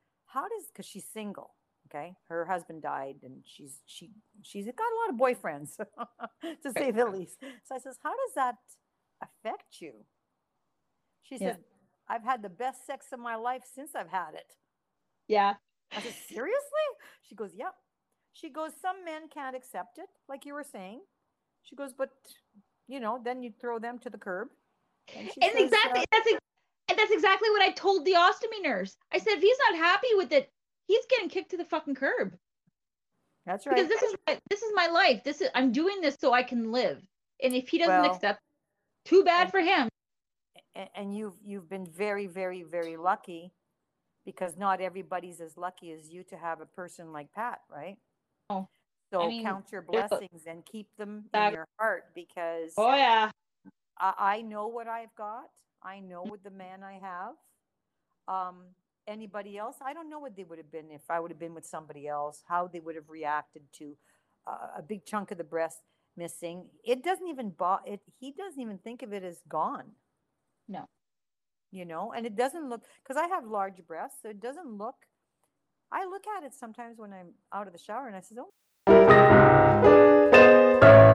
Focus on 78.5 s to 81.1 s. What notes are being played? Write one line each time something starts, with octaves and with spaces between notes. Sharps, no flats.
G3 E4 A#4
C3 G#3 D#6 A#6
C#2 G#2 C3
D4 G#4 B4
B3 G#4 C5 D#5 A6 E7
A1 C#4 C#5 E5 F6